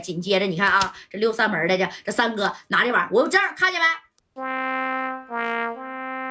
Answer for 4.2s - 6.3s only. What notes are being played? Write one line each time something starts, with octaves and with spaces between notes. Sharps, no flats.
C4
A#3
C4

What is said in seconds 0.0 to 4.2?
紧接着你看啊，这六扇门的这这三哥拿这玩意，我有证，看见没？